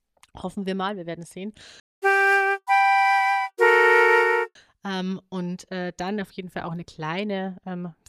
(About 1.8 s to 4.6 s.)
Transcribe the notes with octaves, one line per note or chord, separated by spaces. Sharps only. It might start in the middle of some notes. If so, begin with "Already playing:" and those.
G4
G5 B5
F#4 A4 A#4